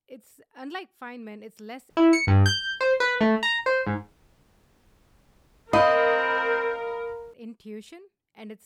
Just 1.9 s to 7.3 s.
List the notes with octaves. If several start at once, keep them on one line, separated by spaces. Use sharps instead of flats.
E4
C#7
G2
G6
C5
B4
A3
A#5
C5
G#2
C4 A#4 D#5 F5 B5 D#6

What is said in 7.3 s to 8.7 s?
intuition and it's